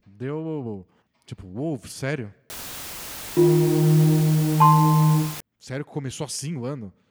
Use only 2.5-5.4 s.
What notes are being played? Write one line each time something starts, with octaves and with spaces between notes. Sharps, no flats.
D#3 F4
A5 C6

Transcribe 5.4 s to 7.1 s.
Sério que começou assim o ano?